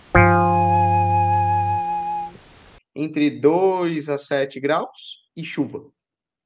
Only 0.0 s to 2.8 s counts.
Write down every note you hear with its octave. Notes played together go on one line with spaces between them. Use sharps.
G2 F3 D#4 G#5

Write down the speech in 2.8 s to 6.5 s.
entre 2 a 7 graus e chuva.